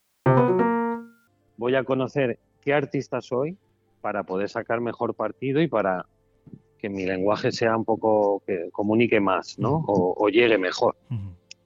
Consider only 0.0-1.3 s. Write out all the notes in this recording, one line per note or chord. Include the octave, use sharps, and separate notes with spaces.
C3
B3
F#3
A#3